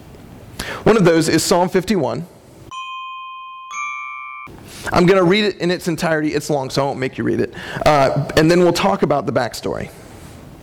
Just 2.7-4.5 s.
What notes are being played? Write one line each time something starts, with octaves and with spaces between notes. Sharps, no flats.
C6 D#7 G7
D6 E6 C#7 D7